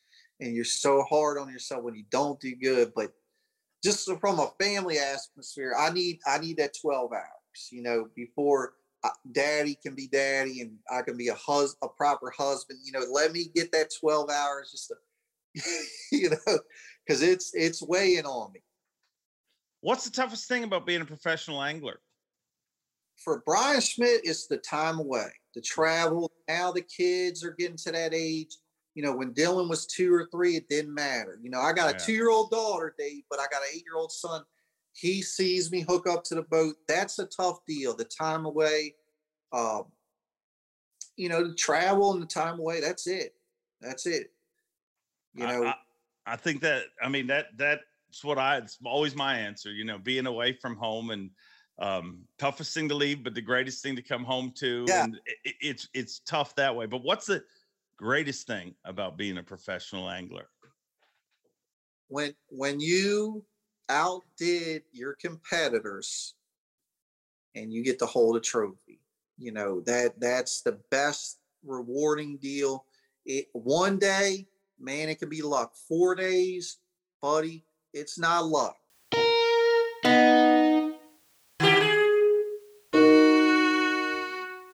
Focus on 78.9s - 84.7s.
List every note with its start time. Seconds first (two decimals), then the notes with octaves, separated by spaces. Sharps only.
79.14 A#4
80.05 B3 D#4
81.60 D#3 G4
81.80 G#4
82.94 D#4 F#4 A#4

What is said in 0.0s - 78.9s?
and you're so hard on yourself when you don't do good. But just from a family atmosphere, I need I need that twelve hours. You know, before uh, daddy can be daddy and I can be a hus a proper husband. You know, let me get that 12 hours just to, you know, because it's it's weighing on me. What's the toughest thing about being a professional angler? For Bryan Schmitt, it's the time away, the travel. Now the kids are getting to that age. You know, when Dylan was two or three, it didn't matter. You know, I got a two year old daughter, Dave, but I got an eight year old son he sees me hook up to the boat. That's a tough deal. The time away, um, you know, the travel and the time away. That's it. That's it. You know, I, I, I think that I mean that that's what I. It's always my answer. You know, being away from home and um, toughest thing to leave, but the greatest thing to come home to. Yeah. And it, it's it's tough that way. But what's the greatest thing about being a professional angler? When when you outdid your competitors and you get to hold a trophy. You know, that that's the best rewarding deal. It one day, man, it could be luck. Four days, buddy, it's not luck.